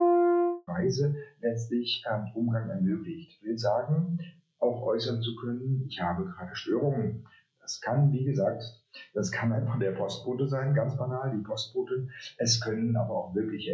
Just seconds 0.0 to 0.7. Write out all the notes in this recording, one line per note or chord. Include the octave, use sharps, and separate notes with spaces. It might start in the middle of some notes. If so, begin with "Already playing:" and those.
Already playing: F4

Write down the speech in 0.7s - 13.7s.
Weise letztlich ähm, Umgang ermöglicht. Ich will sagen, auch äußern zu können, ich habe gerade Störungen. Das kann, wie gesagt, das kann einfach der Postbote sein, ganz banal, die Postbotin. Es können aber auch wirkliche